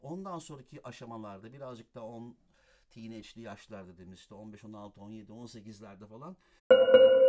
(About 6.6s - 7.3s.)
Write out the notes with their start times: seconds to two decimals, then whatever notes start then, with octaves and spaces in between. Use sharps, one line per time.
6.71 C5
6.94 C5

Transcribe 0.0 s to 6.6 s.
Ondan sonraki aşamalarda birazcık da on teenage'li yaşlar dediğimiz işte 15, 16, 17, 18'lerde falan